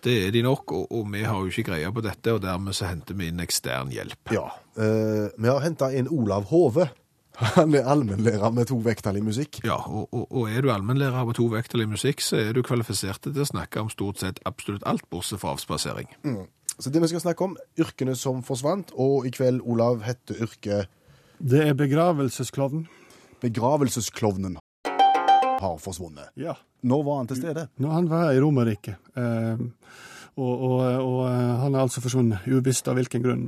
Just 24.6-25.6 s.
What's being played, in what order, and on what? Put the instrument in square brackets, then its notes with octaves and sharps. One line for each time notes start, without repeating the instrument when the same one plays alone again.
[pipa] C#3 F#3
G5
C#3 F3
G5
C4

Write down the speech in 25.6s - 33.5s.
har forsvunnet. Ja. Når var han til stede? Når han var i Romerike. Eh, og, og, og eh, han er altså forsvunnet, uvisst av hvilken grunn.